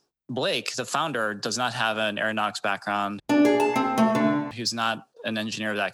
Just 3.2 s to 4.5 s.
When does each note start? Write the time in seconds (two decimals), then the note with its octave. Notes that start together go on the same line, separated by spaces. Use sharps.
3.29 D4
3.45 G#4
3.60 A5
3.76 C4
3.98 A3
4.15 D3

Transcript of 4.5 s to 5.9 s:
He's not an engineer of that